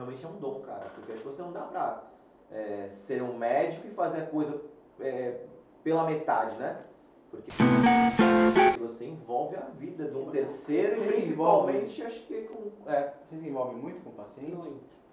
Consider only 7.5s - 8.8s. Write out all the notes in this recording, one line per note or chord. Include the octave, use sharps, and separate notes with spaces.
A2 C3 B3
A#3 F#5
A3 F4 C5 F5
A3 F#4 G#4 G5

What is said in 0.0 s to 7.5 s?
realmente é um dom, cara, porque acho que você não dá pra é, ser um médico e fazer a coisa é, pela metade, né? Porque